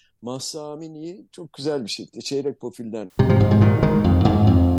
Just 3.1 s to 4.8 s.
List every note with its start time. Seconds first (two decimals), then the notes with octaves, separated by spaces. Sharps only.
3.19 G#2 C3
3.29 C3 F3
3.40 G#2
3.51 G#2 C3
3.61 A#2 D#3
3.83 D#3 G#3
4.04 F2
4.25 G#2
4.47 F2